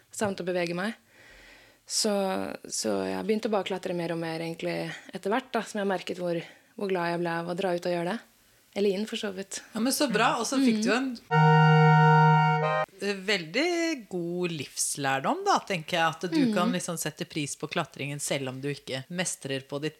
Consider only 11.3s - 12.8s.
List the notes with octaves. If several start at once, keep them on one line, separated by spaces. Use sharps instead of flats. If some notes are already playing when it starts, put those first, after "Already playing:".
D#3 A#4 F#5 A#5
C5 D#5 G5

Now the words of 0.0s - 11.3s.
Jeg savnet å bevege meg. Så, så jeg begynte å bare klatre mer og mer egentlig etter hvert, da, som jeg merket hvor, hvor glad jeg ble av å dra ut og gjøre det. Eller inn, for så vidt. Ja, men Så bra. Og så fikk du en